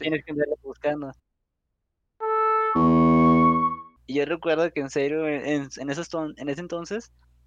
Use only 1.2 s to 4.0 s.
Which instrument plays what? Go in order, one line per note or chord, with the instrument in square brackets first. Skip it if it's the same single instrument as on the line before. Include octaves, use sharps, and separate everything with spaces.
[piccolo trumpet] A4
[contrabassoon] E2 [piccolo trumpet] C#6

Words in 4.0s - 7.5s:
Y yo recuerdo que en serio, en, en, esos ton- en ese entonces,